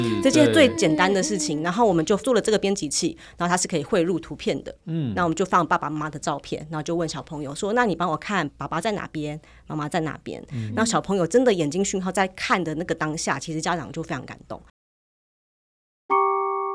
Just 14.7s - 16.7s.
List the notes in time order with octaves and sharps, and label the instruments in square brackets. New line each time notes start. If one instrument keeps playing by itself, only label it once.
[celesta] G4 G5 A#5 C#6 D6 C#7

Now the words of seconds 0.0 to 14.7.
这些最简单的事情，然后我们就做了这个编辑器，然后它是可以汇入图片的。嗯，那我们就放爸爸妈妈的照片，然后就问小朋友说：“那你帮我看爸爸在哪边，妈妈在那边？”然后小朋友真的眼睛讯号在看的那个当下，其实家长就非常感动。